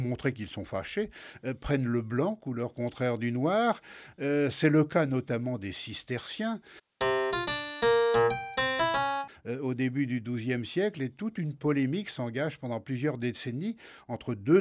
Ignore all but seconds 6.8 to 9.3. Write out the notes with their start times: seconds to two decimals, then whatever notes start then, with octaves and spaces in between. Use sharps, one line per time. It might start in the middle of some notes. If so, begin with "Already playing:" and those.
7.01 C3
7.33 F4
7.48 D4
7.82 A#3
8.14 A#2
8.30 G5
8.58 C4
8.79 E4
8.94 C#4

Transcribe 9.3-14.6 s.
au début du XIIe siècle, et toute une polémique s'engage pendant plusieurs décennies entre deux